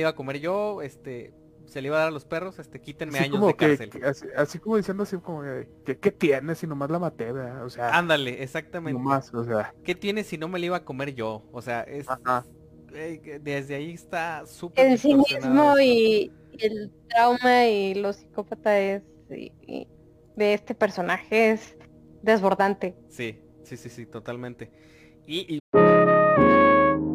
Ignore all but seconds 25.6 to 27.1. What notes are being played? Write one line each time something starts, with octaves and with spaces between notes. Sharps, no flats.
C#3 F3 G#3 D#4 D#5
D#5
D#2 D#3 G#3 C4 F4 C#5